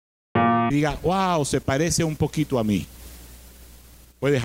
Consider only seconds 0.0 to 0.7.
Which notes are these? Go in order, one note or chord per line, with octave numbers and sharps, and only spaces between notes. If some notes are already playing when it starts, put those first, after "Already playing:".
A#2